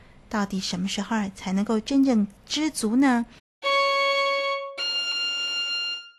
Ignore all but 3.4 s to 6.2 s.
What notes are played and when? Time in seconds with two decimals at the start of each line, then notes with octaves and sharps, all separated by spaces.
3.63 C#5 C#6
4.78 F6